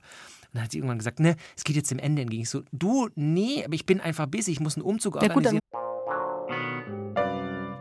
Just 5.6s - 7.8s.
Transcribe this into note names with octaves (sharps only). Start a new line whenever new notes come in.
A#2 C5
A#2 D3 F#3
B2 D#3 B3
G#2 G4
C2 F#2 B4 D5 F5